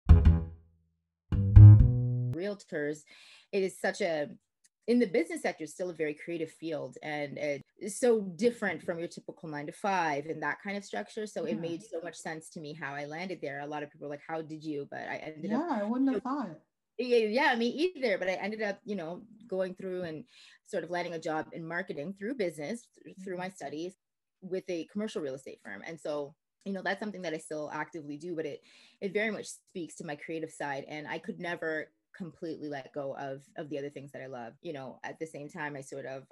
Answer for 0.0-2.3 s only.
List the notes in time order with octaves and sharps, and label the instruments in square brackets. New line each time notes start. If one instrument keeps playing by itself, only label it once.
[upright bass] E2
E2
G2
G#2
B2